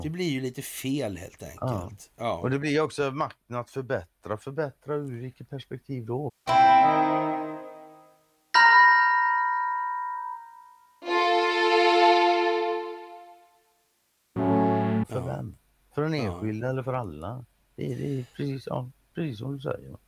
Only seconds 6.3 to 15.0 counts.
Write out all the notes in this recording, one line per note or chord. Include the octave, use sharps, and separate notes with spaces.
C4 E4 G5
D#3
A#5 B5 F6 G6 A#6
F4 A4
A2 F#3 A3 C#4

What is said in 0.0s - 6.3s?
det blir ju lite fel helt enkelt. Ja. Och det blir också makten att förbättra. Förbättra ur vilket perspektiv då?